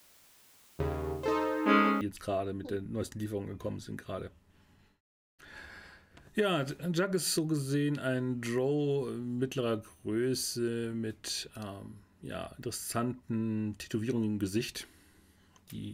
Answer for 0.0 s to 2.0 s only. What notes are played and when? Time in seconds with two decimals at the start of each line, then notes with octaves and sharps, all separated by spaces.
0.79 D#2 C#3
1.23 D#4 A4 C5
1.66 G#3 C#4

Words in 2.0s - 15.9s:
jetzt gerade mit der neuesten Lieferung gekommen sind gerade. Ja, Jack ist so gesehen ein Drow mittlerer Größe mit ähm, ja, interessanten Tätowierungen im Gesicht, die